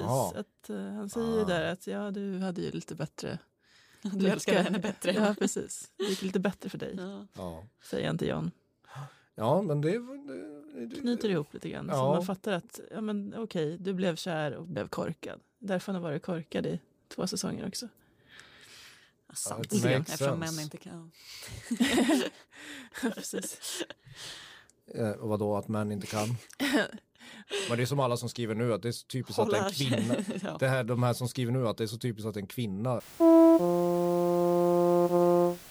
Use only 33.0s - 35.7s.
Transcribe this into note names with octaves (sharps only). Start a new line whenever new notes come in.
E4
F3
F3